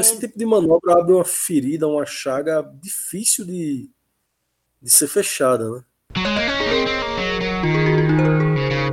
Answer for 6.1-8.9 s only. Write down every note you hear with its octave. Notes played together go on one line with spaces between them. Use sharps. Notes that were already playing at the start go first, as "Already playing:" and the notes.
F#3
G#3 C#5
A#3 D#5
C#4 C#5
D#4 G#4
A#3
C4 A#4
C4
A#3
F#3
F#3
D#3 F4
G#4
F#4
F4
D#4
C5
A#4
G#4
C#3
C#3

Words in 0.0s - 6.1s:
Esse tipo de manobra abre uma ferida, uma chaga difícil de, de ser fechada. Né?